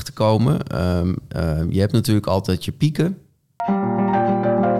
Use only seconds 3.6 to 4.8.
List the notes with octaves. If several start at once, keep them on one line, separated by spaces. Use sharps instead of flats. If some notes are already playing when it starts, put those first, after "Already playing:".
Already playing: F5 A#5
G3
A#2
G3
A#5
A#2 D5 G5
G3
A#2 D5 G5
G3
C5 F5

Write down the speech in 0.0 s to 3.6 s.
te komen. Ehm, eh, je hebt natuurlijk altijd je pieken.